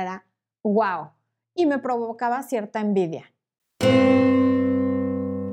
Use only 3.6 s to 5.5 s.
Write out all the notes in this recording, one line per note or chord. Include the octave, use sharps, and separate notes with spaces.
G2 C4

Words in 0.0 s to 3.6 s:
era, wow. Y me provocaba cierta envidia,